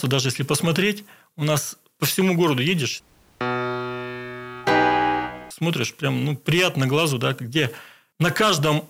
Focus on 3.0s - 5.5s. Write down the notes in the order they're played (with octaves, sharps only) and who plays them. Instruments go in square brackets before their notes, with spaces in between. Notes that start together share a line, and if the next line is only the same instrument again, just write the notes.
[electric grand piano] B2
[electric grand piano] B1 D#4 [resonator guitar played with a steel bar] G4 B4 [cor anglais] G#5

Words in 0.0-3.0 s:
вот даже если посмотреть, у нас по всему городу едешь,